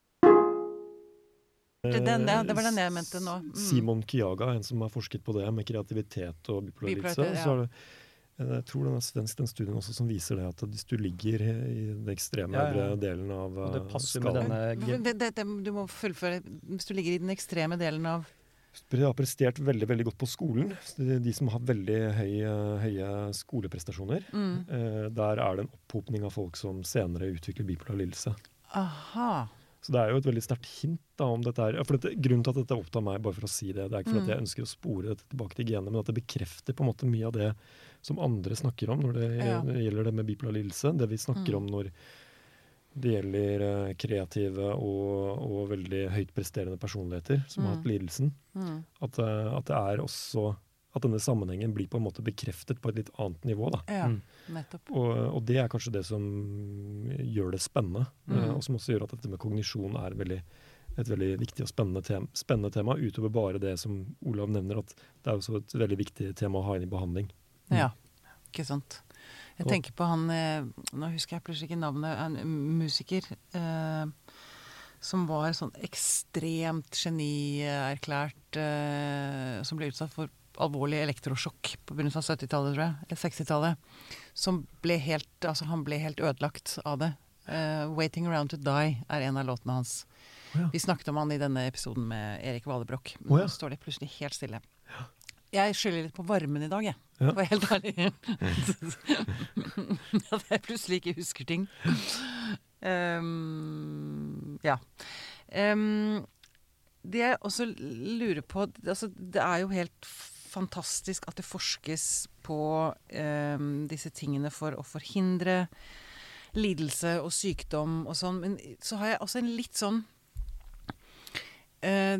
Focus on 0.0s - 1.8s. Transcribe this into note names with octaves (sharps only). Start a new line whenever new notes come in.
F4 G#4